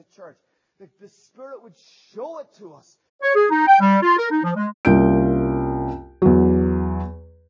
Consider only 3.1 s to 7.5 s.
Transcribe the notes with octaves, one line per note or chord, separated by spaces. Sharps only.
C#5
G#4
D#4
G5
G3
F4
A#4
D#4
F3
G#3
C2 A#3 C#4 F4 G6 D7
E2 F#3